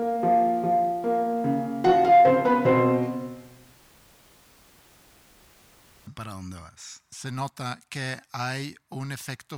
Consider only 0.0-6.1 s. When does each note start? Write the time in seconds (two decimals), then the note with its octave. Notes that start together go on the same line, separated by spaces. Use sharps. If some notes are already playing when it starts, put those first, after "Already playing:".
Already playing: A#3
0.23 F3
0.63 F3
1.04 A#3
1.44 C#3
1.84 F3 F#4 F#5
2.05 F4 F5
2.25 C#3 C4 C5
2.45 B3 B4
2.65 B2 C4 C5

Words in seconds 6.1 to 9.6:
para dónde vas. Se nota que hay un efecto